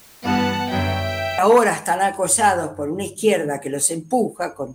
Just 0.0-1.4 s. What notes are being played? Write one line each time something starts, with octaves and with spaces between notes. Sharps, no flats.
G2 E3 G3 B3 F#5 A5
F#2 D3 F#3 B3 E5 G5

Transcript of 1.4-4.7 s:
ahora están acosados por una izquierda que los empuja con